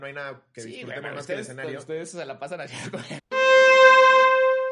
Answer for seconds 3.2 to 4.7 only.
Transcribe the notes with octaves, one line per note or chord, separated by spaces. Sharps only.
C5